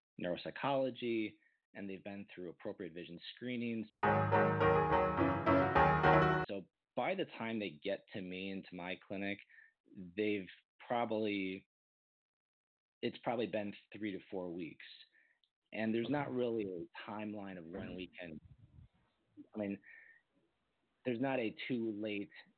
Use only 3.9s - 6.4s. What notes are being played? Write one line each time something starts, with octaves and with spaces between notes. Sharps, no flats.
G#2 D#3 F#3 G#4
G#2 D#3 F#3 A#4
D#2 D#3 F#3 A#4
G#4
D#2 D#3 F#3
F#2 C#3 E3
F#2 C#3 E3 E4
F#4
D#2 D#3 F#3 G#4
D#2 D#3 F#3 F#4
E4
F#4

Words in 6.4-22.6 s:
So by the time they get to me into my clinic, they've probably it's probably been three to four weeks. And there's not really a timeline of when we can I mean, there's not a too late,